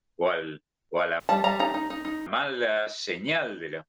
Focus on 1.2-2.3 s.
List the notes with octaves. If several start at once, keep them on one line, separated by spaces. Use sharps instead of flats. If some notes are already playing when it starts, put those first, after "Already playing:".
G3 A5
G3 A#5
D#4 A#5
D#4
D#4
D#4